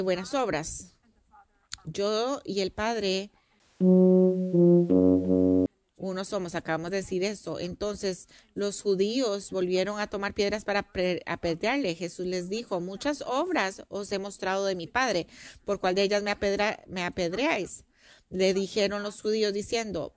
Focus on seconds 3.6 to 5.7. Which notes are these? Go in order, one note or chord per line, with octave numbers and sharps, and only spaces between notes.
F#3
F3
F#2
F#2